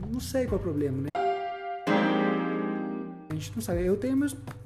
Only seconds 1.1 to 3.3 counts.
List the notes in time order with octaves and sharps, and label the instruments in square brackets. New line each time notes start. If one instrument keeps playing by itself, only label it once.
[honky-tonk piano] G4 F5
[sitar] F3 A#3 G4 [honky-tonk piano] G#3 D4 [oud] C4 D#4 C5